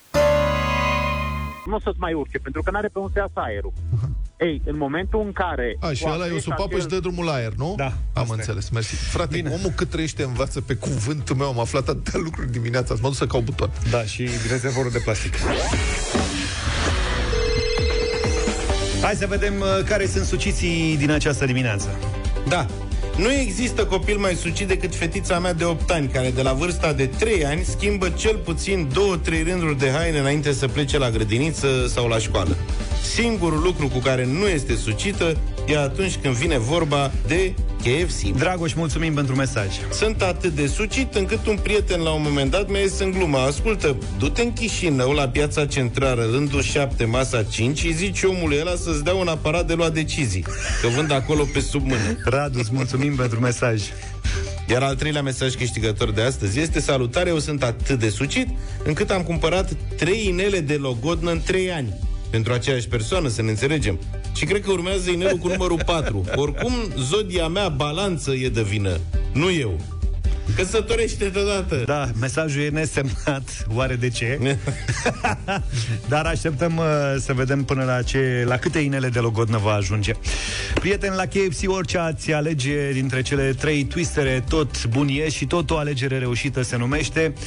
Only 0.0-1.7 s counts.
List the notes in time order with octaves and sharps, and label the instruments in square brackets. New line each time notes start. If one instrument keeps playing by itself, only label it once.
[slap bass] D2 [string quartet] B3 B4 C#5 [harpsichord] D4 [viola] D#5 C6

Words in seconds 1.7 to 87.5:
Nu o să-ți mai urce, pentru că nu are pe unde să iasă aerul. Ei, în momentul în care... A, și tu ăla e o apeși supapă acel- și dă drumul la aer, nu? Da, Am asta e. înțeles, mersi. Frate, Bine. omul cât trăiește învață pe cuvântul meu, am aflat atâtea lucruri dimineața, mă duc să caut buton. Da, și rezervorul de plastic. Hai să vedem uh, care sunt suciții din această dimineață. Da. Nu există copil mai sucit decât fetița mea de 8 ani, care de la vârsta de 3 ani schimbă cel puțin 2-3 rânduri de haine înainte să plece la grădiniță sau la școală. Singurul lucru cu care nu este sucită e atunci când vine vorba de KFC. Dragoș, mulțumim pentru mesaj. Sunt atât de sucit încât un prieten la un moment dat mi-a zis în glumă Ascultă, du-te în Chișinău la piața centrală, rândul 7, masa 5 și zici omului ăla să-ți dea un aparat de luat decizii, că vând acolo pe sub mână. Radu, îți mulțumim pentru mesaj. Iar al treilea mesaj câștigător de astăzi este Salutare, eu sunt atât de sucit încât am cumpărat trei inele de logodnă în trei ani pentru aceeași persoană, să ne înțelegem. Și cred că urmează inelul cu numărul 4. Oricum, zodia mea balanță e de vină, nu eu. Căsătorește deodată. Da, mesajul e nesemnat, oare de ce? Dar așteptăm uh, să vedem până la ce, la câte inele de logodnă va ajunge. Prieteni, la KFC orice ați alege dintre cele trei twistere, tot bun e și tot o alegere reușită se numește.